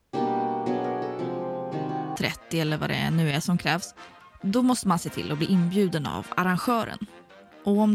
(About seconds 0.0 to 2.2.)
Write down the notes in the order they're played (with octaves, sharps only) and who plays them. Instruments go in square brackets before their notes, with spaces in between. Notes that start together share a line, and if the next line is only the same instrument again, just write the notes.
[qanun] B2 G3 A#3 D4 G4
B2 F#3 B3 D4 G#4
A#4
A4
C3 F3 G#3 C4 G4
C3 D#3 G3 C4 F#4
F#4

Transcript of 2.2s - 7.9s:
30 eller vad det nu är som krävs, då måste man se till att bli inbjuden av arrangören. Och om